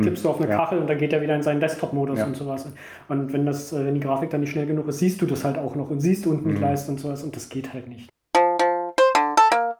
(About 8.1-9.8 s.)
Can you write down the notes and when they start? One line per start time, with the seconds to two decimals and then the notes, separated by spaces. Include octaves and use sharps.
8.35 F3
8.59 F3
8.98 C5
9.15 D3
9.37 A4
9.52 A#3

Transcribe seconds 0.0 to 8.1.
tippst du auf eine ja. Kachel und dann geht er wieder in seinen Desktop-Modus ja. und sowas. Und wenn das, äh, wenn die Grafik dann nicht schnell genug ist, siehst du das halt auch noch und siehst unten hm. die Leiste und sowas und das geht halt nicht.